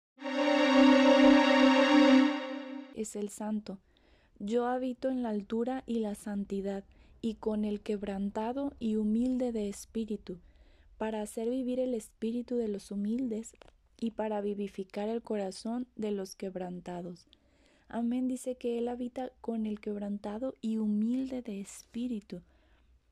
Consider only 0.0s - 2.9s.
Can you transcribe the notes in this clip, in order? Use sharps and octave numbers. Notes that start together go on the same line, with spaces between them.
C4 D4 C#5 A#5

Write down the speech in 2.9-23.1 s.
es el santo. Yo habito en la altura y la santidad, y con el quebrantado y humilde de espíritu, para hacer vivir el espíritu de los humildes y para vivificar el corazón de los quebrantados. Amén dice que Él habita con el quebrantado y humilde de espíritu.